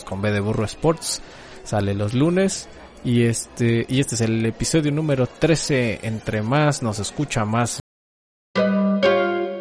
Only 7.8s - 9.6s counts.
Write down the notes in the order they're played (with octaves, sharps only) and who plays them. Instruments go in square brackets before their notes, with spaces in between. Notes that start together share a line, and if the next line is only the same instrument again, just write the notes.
[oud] G3 B4 D#5
F4 G4 C#5